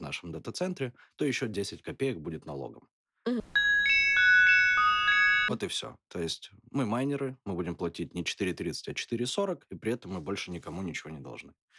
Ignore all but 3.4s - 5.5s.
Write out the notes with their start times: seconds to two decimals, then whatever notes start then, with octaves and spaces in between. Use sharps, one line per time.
3.56 G#6
3.86 C#7 E7
4.17 F#6
4.47 C#7 E7
4.77 D#6
5.08 G#6 C#7